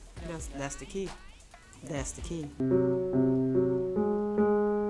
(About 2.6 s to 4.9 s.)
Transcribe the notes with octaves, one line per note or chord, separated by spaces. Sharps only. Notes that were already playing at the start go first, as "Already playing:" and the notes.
Already playing: C3
F#3
C3
F#3
G#3
G#3